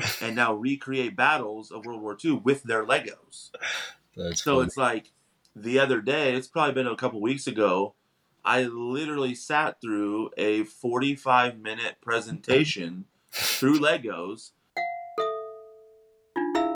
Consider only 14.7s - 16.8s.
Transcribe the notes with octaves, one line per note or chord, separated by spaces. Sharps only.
F5 F#5
A4 E5 D#6
D4 D#4 F4
E4 G#4 E5 F5 B5 E6